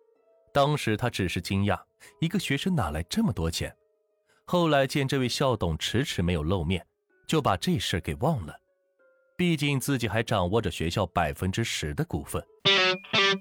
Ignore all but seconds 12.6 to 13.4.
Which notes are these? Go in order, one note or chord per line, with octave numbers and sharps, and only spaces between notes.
G3
F#3
A3
G3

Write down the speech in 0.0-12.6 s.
当时他只是惊讶，一个学生哪来这么多钱？后来见这位校董迟迟没有露面，就把这事给忘了。毕竟自己还掌握着学校百分之十的股份，